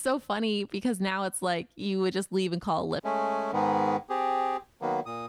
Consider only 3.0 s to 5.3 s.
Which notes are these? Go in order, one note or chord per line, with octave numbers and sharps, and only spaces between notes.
G#3 A3 C#4
G#2 D#3 G#3 B3
C4 G4 G#4
D#3 F#3 A#3 B3
A#2 D#6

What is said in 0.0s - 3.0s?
so funny because now it's like you would just leave and call a